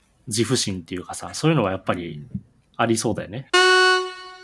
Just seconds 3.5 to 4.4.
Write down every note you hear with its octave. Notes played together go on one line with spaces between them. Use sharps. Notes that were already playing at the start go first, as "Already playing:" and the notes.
F#4